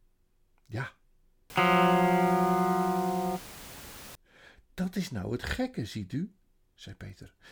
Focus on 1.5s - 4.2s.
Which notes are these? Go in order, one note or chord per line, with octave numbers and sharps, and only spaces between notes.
F3 F#3